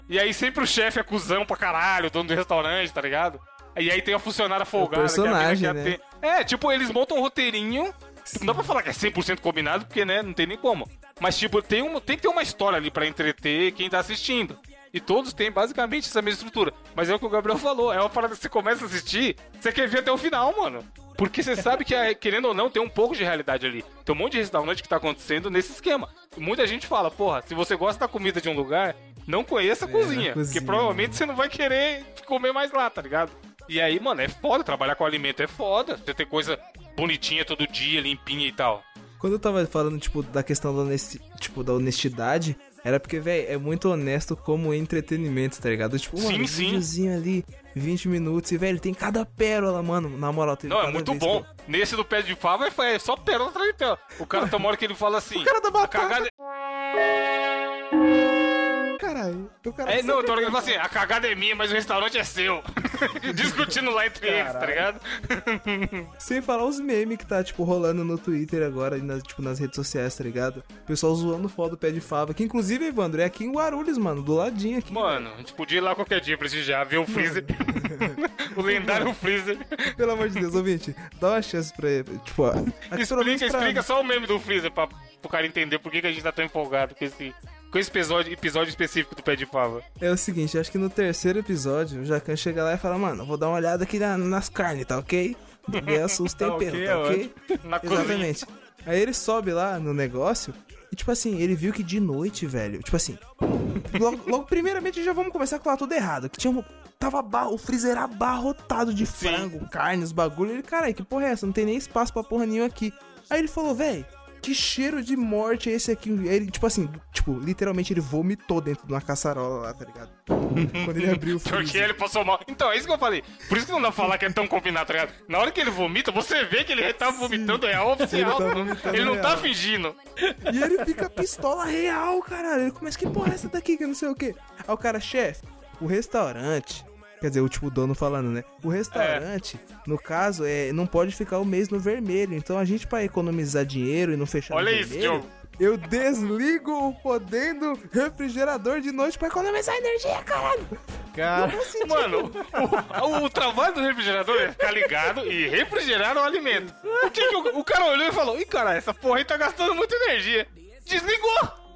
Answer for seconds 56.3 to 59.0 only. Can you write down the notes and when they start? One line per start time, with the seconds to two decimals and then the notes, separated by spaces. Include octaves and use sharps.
56.40 C#4
56.94 G#4 E5
57.93 C4 D#4 C#5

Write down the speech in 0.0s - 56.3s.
E aí sempre o chefe é cuzão pra caralho, o dono do restaurante, tá ligado? E aí tem a funcionária folgada, é mina personagem, que né? atende- É, tipo, eles montam um roteirinho. Não dá pra falar que é 100% combinado, porque, né, não tem nem como. Mas, tipo, tem, um, tem que ter uma história ali pra entreter quem tá assistindo. E todos têm basicamente essa mesma estrutura. Mas é o que o Gabriel falou, é uma parada que você começa a assistir, você quer ver até o final, mano. Porque você sabe que, é, querendo ou não, tem um pouco de realidade ali. Tem um monte de restaurante que tá acontecendo nesse esquema. Muita gente fala, porra, se você gosta da comida de um lugar, não conheça a cozinha. É, cozinha. Porque provavelmente você não vai querer comer mais lá, tá ligado? E aí, mano, é foda. Trabalhar com alimento é foda. Você ter coisa bonitinha todo dia, limpinha e tal. Quando eu tava falando, tipo, da questão da, honesti- tipo, da honestidade, Era porque, velho, é muito honesto como entretenimento, tá ligado? Tipo, Sim, um sim. videozinho ali, 20 minutos, e, velho, tem cada pérola, mano. Na moral, tem Não, é muito bom. que Nesse do pé de fava é só pérola atrás de pérola. O cara tem uma hora que ele fala assim. O cara da batata, cagada...